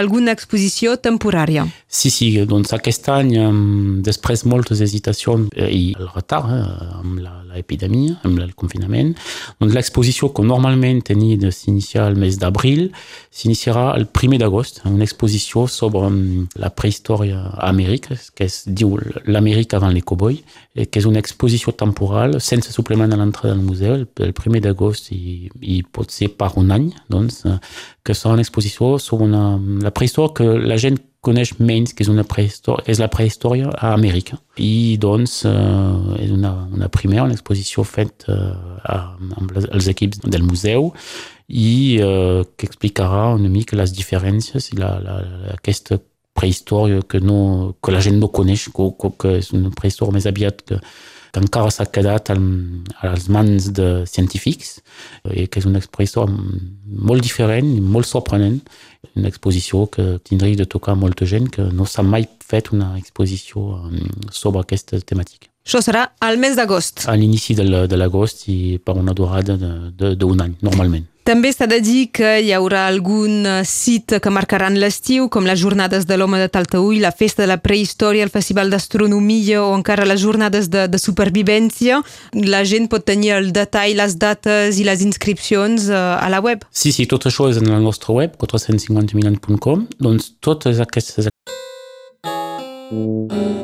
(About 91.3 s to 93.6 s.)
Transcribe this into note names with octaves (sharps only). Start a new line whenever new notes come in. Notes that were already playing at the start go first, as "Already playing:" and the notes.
B4 C5
E3 G#4 C#5
C4
A2
F#2 A#2 G3 G#3